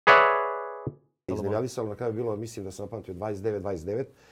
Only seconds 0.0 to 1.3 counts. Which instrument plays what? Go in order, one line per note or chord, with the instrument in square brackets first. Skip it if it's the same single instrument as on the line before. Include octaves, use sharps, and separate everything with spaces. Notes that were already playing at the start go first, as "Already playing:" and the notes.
[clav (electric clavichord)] G#4 B4 C#5 D5 E5 F#5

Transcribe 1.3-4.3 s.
Da, iznivelisalo. Na kraju bilo, mislim da sam napamtio, 29-29.